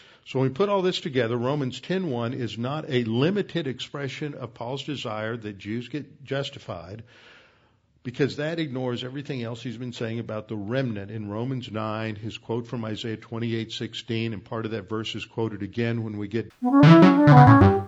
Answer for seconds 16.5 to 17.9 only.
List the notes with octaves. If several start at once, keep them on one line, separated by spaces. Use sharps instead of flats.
B3
C#4
D3 D4
E3 E4
F#3 C#4
D4
D3
C#3 B3
A2 C#4
G2 G4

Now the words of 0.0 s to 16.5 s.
So when we put all this together, Romans 10.1 is not a limited expression of Paul's desire that Jews get justified, because that ignores everything else he's been saying about the remnant in Romans 9, his quote from Isaiah 28:16, and part of that verse is quoted again when we get